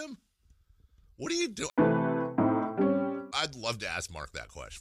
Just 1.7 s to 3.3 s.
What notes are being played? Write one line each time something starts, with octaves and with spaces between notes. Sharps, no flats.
C3 E3 A3 C4 B4
A2 C4 D#4 E4
G3 C4 C#4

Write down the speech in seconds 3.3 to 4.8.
I'd love to ask Mark that question.